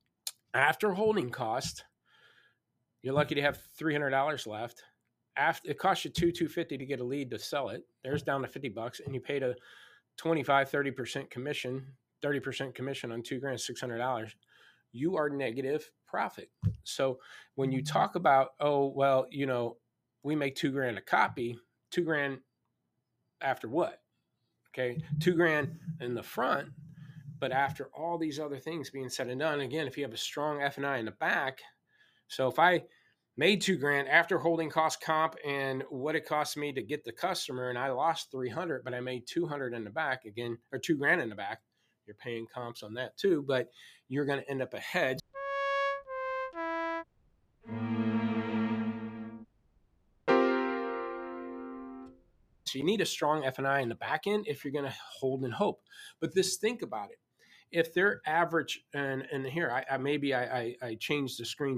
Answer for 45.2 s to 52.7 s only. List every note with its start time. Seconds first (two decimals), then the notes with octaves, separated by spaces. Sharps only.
45.36 C#5
46.07 C5
46.55 E4
47.67 A2 A#3
50.28 C4 F4 G4 A#4 C5